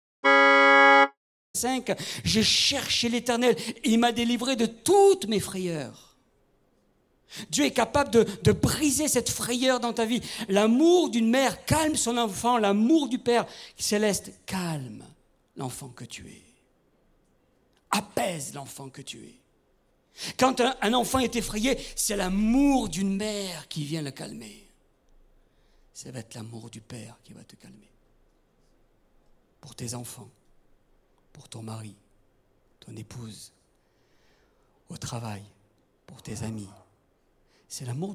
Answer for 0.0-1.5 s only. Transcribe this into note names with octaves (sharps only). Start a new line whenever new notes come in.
C#4 G#4 B5 C#6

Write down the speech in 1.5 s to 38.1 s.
5, j'ai cherché l'Éternel il m'a délivré de toutes mes frayeurs. Dieu est capable de, briser cette frayeur dans ta vie. L'amour d'une mère calme son enfant, l'amour du Père céleste calme l'enfant que tu es. Apaise l'enfant que tu es. Quand un, enfant est effrayé, c'est l'amour d'une mère qui vient le calmer. Ça va être l'amour du Père qui va te calmer. Pour tes enfants, pour ton mari, ton épouse, au travail, pour tes amis, c'est l'amour